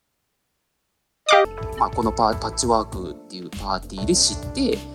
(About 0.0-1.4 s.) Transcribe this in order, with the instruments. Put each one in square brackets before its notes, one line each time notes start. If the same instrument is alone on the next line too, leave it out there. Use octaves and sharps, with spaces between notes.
[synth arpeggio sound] G4 F5 D6 [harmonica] D#5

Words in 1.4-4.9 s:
まあ、このパパッチワークっていうパーティーで知って